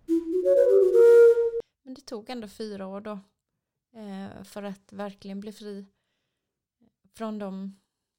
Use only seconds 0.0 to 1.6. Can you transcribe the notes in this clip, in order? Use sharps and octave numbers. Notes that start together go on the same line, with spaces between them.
E4
F#4
C#5
B4
G4
F#4
A#4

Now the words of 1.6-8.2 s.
Men det tog ändå fyra år då. Eh, för att verkligen bli fri från de,